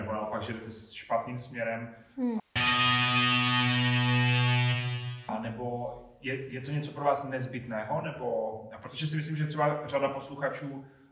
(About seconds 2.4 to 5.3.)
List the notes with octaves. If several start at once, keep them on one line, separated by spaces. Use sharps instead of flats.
B2 D#5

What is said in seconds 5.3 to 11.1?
a nebo je, je to něco pro vás nezbytného, nebo, a protože si myslím, že třeba řada posluchačů